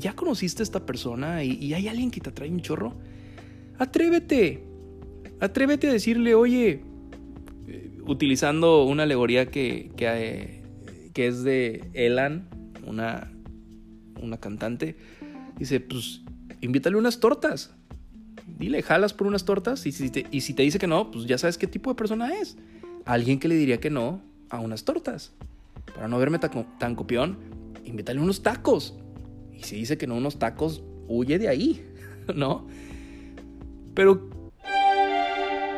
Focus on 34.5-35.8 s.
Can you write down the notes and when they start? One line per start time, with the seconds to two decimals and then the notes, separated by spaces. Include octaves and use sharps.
34.67 D4 G4 G5
35.09 F5